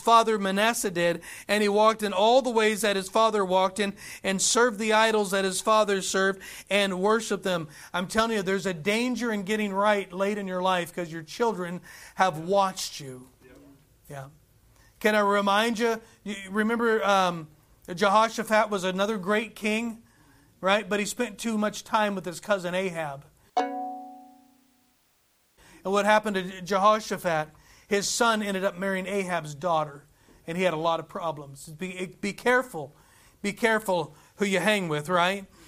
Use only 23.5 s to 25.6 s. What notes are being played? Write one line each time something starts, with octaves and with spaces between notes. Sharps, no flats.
B3 C#4 F#5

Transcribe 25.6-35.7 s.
And what happened to Jehoshaphat? His son ended up marrying Ahab's daughter, and he had a lot of problems. Be, be careful. Be careful who you hang with, right?